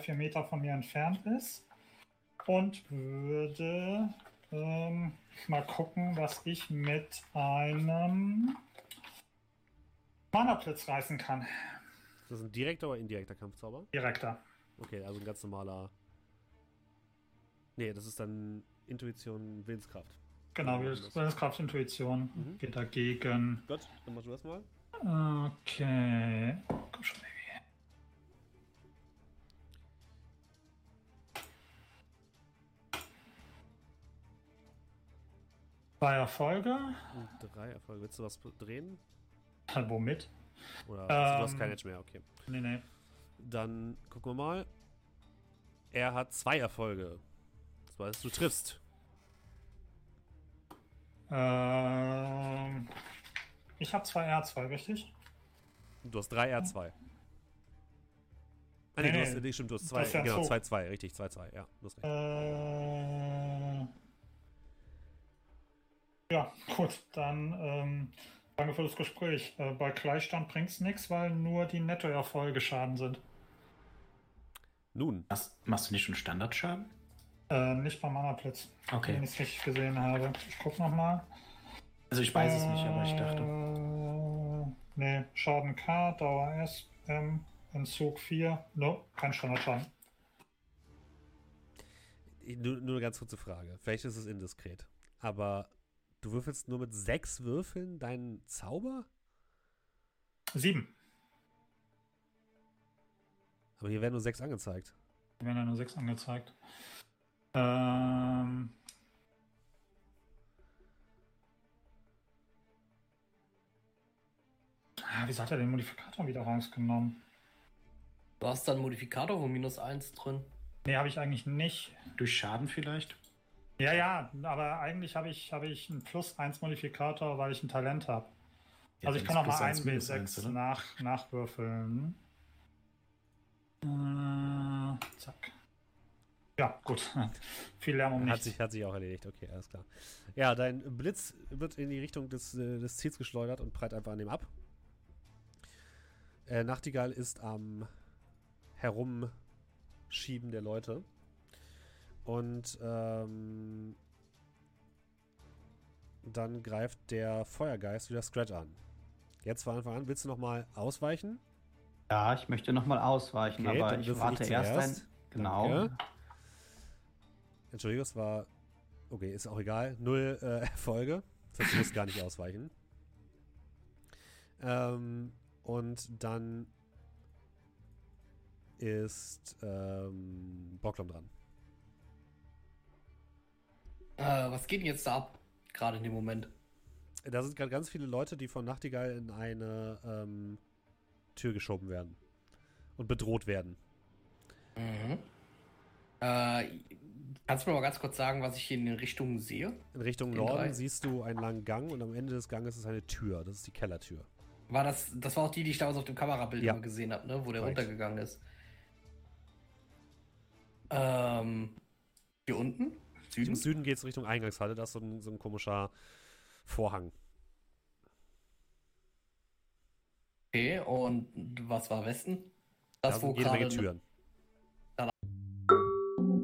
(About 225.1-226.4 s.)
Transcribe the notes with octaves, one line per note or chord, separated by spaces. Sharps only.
G2
G4 E6
F#3 B3 C4